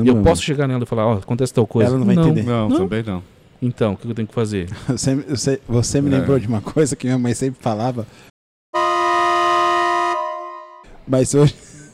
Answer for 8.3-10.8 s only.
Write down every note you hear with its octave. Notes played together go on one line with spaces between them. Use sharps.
F4 D#5 B5